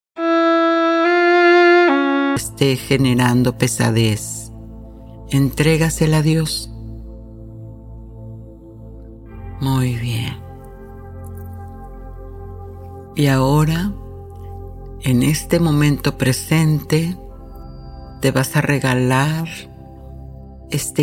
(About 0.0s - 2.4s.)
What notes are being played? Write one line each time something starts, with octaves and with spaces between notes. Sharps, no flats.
E4
F4
C#4